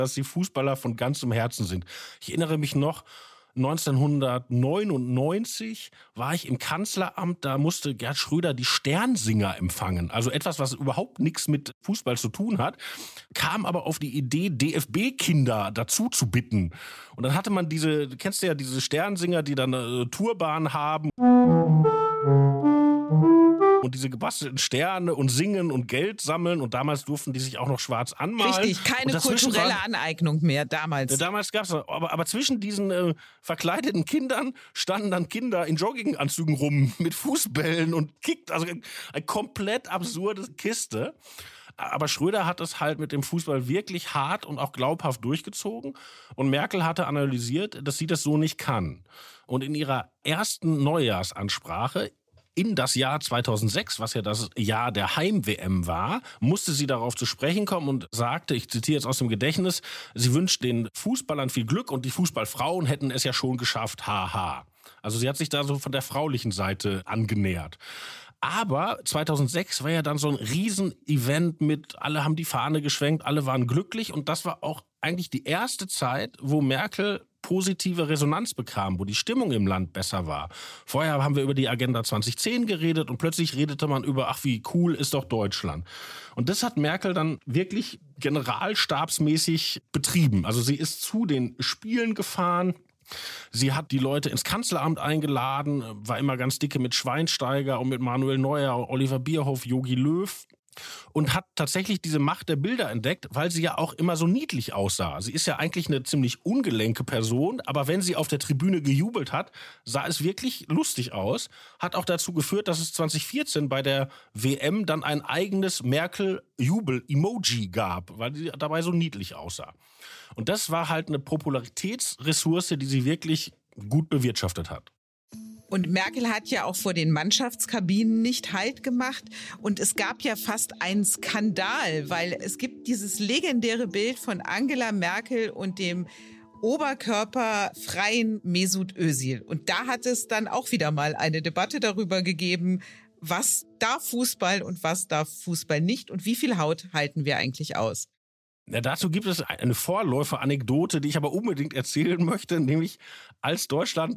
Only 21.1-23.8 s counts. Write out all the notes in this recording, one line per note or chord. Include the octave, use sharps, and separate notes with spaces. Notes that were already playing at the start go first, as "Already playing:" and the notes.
B3
E3
D#3
A4
C#3
D4
D#3
E4
G4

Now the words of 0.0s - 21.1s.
dass sie Fußballer von ganzem Herzen sind. Ich erinnere mich noch, 1999 war ich im Kanzleramt, da musste Gerd Schröder die Sternsinger empfangen. Also etwas, was überhaupt nichts mit Fußball zu tun hat, kam aber auf die Idee, DFB-Kinder dazu zu bitten. Und dann hatte man diese, kennst du ja diese Sternsinger, die dann äh, Tourbahn haben